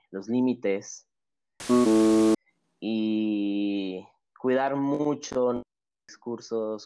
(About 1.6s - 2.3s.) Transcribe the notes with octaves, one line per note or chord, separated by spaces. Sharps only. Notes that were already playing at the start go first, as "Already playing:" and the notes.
B2
A2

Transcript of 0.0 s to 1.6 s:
los límites,